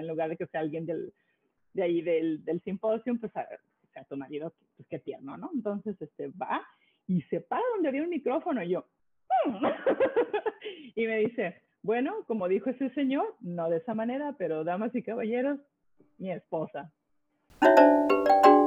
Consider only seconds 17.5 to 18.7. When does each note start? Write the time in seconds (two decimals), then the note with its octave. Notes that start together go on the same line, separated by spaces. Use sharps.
17.62 C#4 D#4 E4 F#4 C#5 E5
17.77 D4 C5 D5 E5 A5
18.10 G4 B4
18.26 D5 G5
18.43 D4 F#4 G#4 D5 G5 C6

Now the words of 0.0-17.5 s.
En lugar de que sea alguien del, de ahí del, del simposio, pues a, sea tu marido, pues qué tierno, ¿no? Entonces, este, va y se para donde había un micrófono y yo, mm". y me dice, bueno, como dijo ese señor, no de esa manera, pero damas y caballeros, mi esposa.